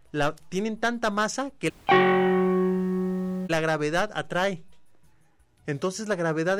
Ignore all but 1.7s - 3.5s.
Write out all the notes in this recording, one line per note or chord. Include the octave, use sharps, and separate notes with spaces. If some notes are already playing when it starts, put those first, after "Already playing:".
F#3 F#4 F#5 G5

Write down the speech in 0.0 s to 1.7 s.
tienen tanta masa que